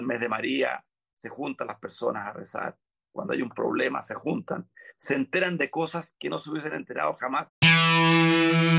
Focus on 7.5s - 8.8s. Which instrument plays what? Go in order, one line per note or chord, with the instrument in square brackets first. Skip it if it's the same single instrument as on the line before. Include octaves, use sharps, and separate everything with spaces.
[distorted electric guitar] E3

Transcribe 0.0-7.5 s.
el mes de María, se juntan las personas a rezar. Cuando hay un problema, se juntan. Se enteran de cosas que no se hubiesen enterado jamás